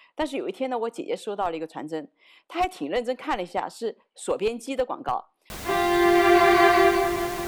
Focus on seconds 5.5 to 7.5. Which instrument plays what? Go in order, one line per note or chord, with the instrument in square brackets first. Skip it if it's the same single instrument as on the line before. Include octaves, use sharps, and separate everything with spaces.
[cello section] F4 G4